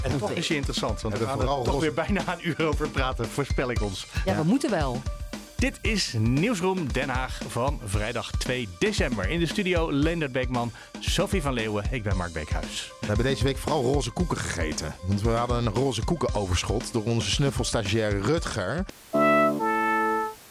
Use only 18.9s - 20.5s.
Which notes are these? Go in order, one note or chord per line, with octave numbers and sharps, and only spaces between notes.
D2 E5
A2 A4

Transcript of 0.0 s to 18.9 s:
En toch Week. is je interessant, want we gaan er toch weer bijna een uur over praten, voorspel ik ons. Ja, we moeten wel. Dit is Nieuwsroom Den Haag van vrijdag 2 december. In de studio Leendert Beekman, Sophie van Leeuwen, ik ben Mark Beekhuis. We hebben deze week vooral roze koeken gegeten. Want we hadden een roze koekenoverschot door onze snuffelstagiair Rutger.